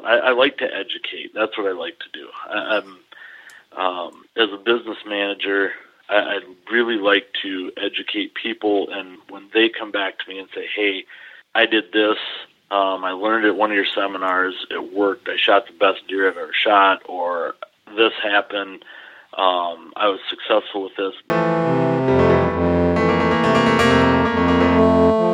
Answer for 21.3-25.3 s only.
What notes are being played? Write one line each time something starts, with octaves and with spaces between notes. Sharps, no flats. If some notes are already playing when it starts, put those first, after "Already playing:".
Already playing: E3 F3 A3
C3
F2 G3
A3
E3 G3
F2
E3 A3
A#3
A3
A#3
C3 A3
A#3
A3
A#3
F2 A3
A#3
A3
F2 A#3
A3
A#3
F3 A3
A3
F3